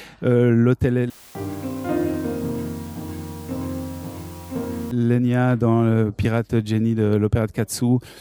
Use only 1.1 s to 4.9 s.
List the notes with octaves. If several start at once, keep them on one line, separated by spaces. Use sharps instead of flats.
G2 D#3 G4
C4
F4
F2 D#3 D#4
C4
A#3
F2 C3 D#3
F2 D#3
F2 C3 D#3 C4
F2 D#3
C4
F2 D#3 A#3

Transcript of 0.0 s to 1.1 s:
l'hôtel